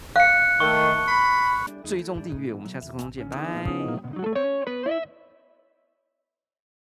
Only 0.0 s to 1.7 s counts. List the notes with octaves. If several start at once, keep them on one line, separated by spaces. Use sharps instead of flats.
F5 F#6 C#7
D#3 A3 C#6
B5